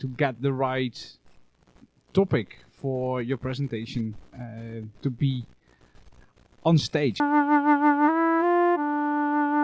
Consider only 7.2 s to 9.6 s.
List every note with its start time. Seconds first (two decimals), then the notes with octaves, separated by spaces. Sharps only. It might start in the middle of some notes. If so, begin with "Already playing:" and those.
Already playing: D4
8.08 E4
8.43 F4
8.77 D4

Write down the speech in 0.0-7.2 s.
to get the right topic for your presentation uh, to be on stage